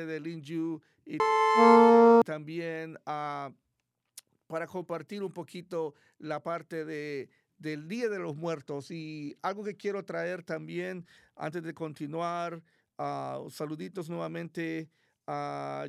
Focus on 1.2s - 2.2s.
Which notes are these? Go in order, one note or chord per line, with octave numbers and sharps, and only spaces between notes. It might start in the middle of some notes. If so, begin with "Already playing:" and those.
Already playing: A4 C6
A#3